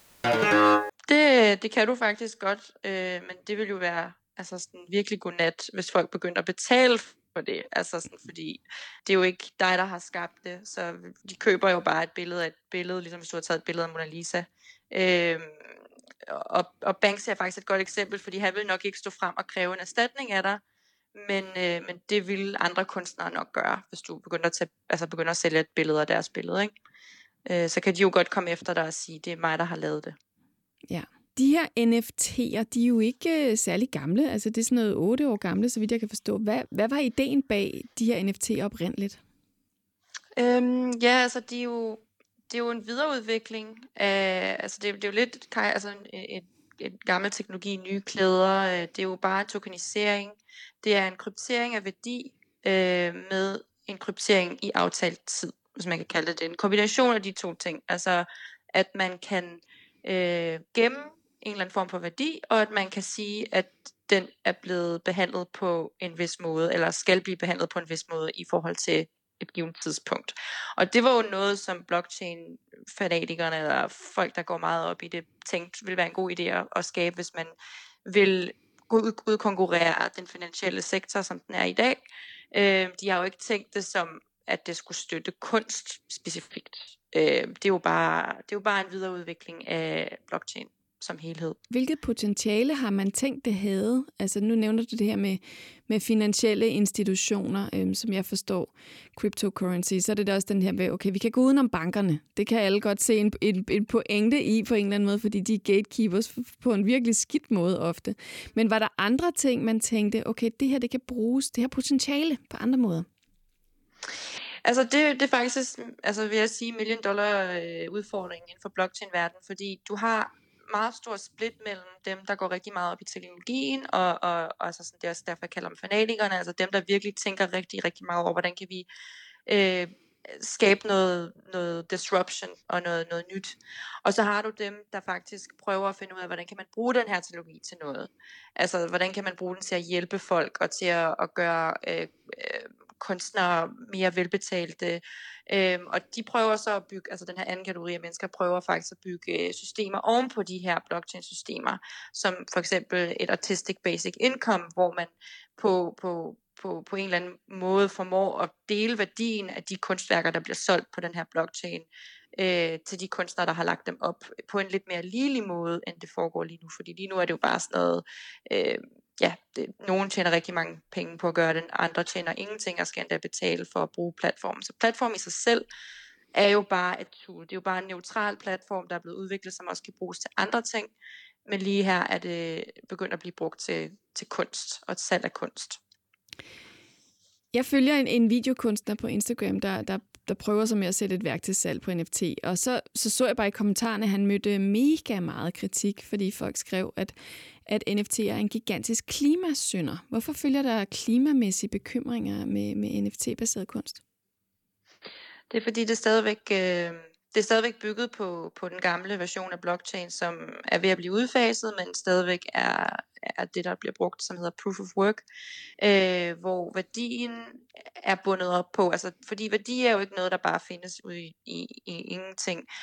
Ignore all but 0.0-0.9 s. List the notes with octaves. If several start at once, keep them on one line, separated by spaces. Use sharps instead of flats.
A#2
A2
G#3
G#2